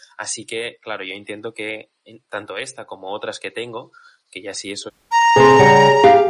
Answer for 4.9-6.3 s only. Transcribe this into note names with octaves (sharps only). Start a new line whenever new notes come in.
A#5
C3 G#4 A4 C5
C#3 G3 F#5
G4 F5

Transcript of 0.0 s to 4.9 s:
Así que, claro, yo intento que tanto esta como otras que tengo, que ya si eso